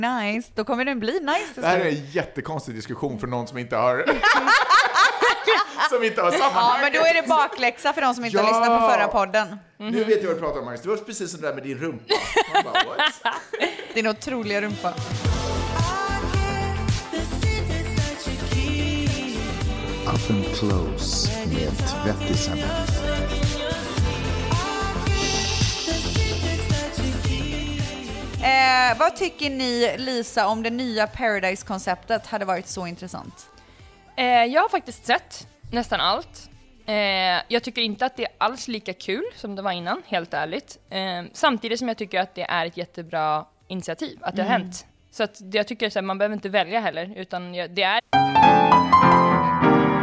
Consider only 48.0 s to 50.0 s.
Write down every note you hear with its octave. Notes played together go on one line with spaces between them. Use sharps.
C#3 G5
A5
F3 A3 D4 G#5
F2 B5
C6
C3 F3 A3 C4
B5
E2
C3 D#3 G3 A#3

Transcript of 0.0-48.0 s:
nice, då kommer den bli nice Det här är en jättekonstig diskussion för någon som inte har... som inte har Ja, sammanhang. men då är det bakläxa för de som inte har Ja. lyssnat på förra podden. Nu vet jag vad du pratar om Magnus. Det var precis som det där med din rumpa. Bara? Din otroliga rumpa. Up and close med tvättisarna. Eh, vad tycker ni, Lisa, om det nya Paradise-konceptet hade varit så intressant? Eh, jag har faktiskt sett nästan allt. Eh, jag tycker inte att det är alls lika kul som det var innan, helt ärligt. Eh, samtidigt som jag tycker att det är ett jättebra initiativ, att det har Mm. hänt. Så att jag tycker att man behöver inte välja heller, utan det är